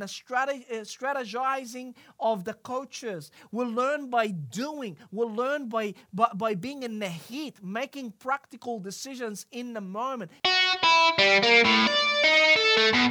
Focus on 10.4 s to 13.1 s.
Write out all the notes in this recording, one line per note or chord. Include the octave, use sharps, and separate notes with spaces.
F#4
E4
G3
A#3
A2
D5
D#4
A4
A3
B2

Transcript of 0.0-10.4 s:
the uh, strategizing of the coaches. We'll learn by doing. We'll learn by, by, by being in the heat, making practical decisions in the moment,